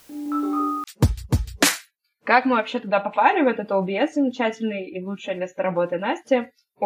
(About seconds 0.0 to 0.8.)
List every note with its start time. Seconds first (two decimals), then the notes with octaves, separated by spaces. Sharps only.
0.09 D4
0.26 D4
0.32 E6
0.43 G4
0.53 D#6
0.60 G4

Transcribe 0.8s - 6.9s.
Как мы вообще туда попали, в этот OBS замечательный и лучшее место работы Насти? У